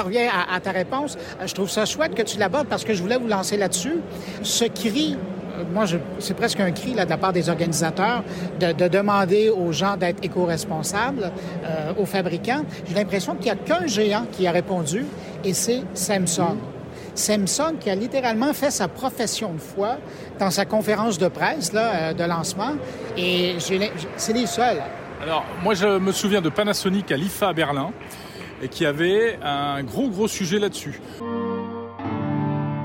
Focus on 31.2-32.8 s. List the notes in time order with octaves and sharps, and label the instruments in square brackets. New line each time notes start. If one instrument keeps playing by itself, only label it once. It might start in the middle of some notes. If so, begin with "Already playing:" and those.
Already playing: [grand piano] G2 [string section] G3 A#3 F4 A#4
[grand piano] G2
[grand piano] A2 [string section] D3 G3 D4